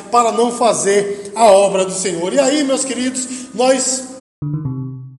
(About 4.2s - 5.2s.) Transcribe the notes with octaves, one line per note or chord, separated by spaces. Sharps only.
D3
D#3
C3